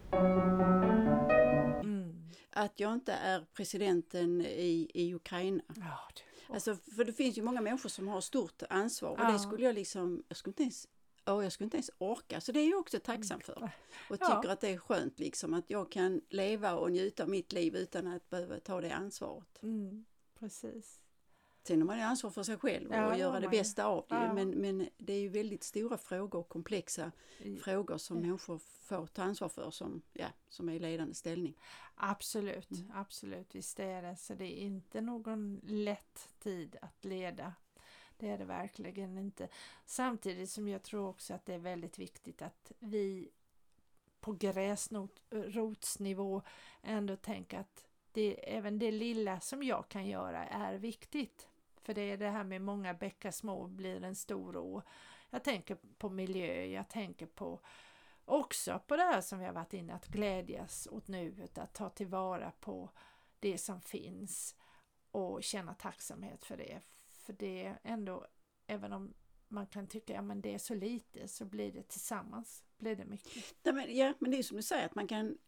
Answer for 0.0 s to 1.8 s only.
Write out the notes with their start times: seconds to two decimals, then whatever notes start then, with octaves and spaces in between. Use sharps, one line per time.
0.13 F#3 C#5
0.36 F#3
0.59 F#3
0.82 A3
1.06 D3
1.29 B3 D#5
1.52 D3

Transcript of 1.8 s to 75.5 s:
Mm. Att jag inte är presidenten i, i Ukraina. Ja, du. Alltså, för det finns ju många människor som har stort ansvar och ja. det skulle jag liksom, jag skulle inte ens Oh, jag skulle inte ens orka, så det är jag också tacksam för. Och tycker ja. att det är skönt liksom att jag kan leva och njuta av mitt liv utan att behöva ta det ansvaret. Mm, precis. Sen har man ju ansvar för sig själv och ja, göra det bästa av det. Ja. Men, men det är ju väldigt stora frågor och komplexa I, frågor som ja. människor får ta ansvar för som, ja, som är i ledande ställning. Absolut, mm. absolut, visst är det. Så det är inte någon lätt tid att leda Det är det verkligen inte. Samtidigt som jag tror också att det är väldigt viktigt att vi på gräsrotsnivå ändå tänker att det, även det lilla som jag kan göra är viktigt. För det är det här med många bäckar små blir en stor å. Jag tänker på miljö, jag tänker på också på det här som vi har varit inne att glädjas åt nuet, att ta tillvara på det som finns och känna tacksamhet för det. För det är ändå, även om man kan tycka att ja, det är så lite, så blir det tillsammans blir det mycket. Ja men, ja, men det är som du säger, att man kan